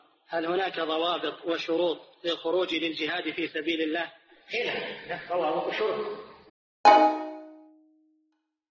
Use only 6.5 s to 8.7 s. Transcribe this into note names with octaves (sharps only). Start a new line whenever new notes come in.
D#4 F#4 G#5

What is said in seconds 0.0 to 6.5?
هل هناك ضوابط وشروط للخروج للجهاد في سبيل الله؟ هنا ضوابط وشروط.